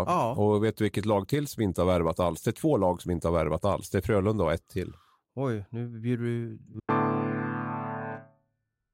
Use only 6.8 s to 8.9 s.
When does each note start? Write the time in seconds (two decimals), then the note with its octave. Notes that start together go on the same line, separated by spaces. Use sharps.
6.89 A2 D3 B3 A5 C6 D6